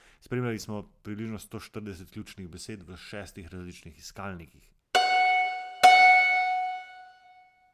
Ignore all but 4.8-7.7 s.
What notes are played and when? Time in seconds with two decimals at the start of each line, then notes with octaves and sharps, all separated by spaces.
4.95 F#5
5.83 F#5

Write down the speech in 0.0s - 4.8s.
Spremljali smo približno 140 ključnih besed v šestih različnih iskalnikih.